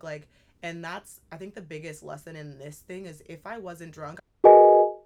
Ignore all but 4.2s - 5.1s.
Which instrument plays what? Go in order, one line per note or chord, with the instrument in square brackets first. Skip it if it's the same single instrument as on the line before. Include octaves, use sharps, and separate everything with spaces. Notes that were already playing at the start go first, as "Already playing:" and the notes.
[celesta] F#4 G#4 A#4 B4 D#5 G#5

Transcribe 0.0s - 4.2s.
Like, and that's I think the biggest lesson in this thing is if I wasn't drunk,